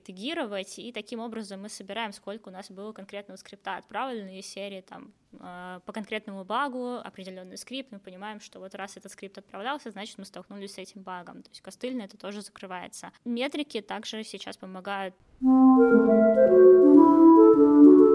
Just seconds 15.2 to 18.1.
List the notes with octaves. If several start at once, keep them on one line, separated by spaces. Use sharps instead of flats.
C4
A#4
A3
E5
C5
F#4
D4
E4
A4
D4
F#4
A4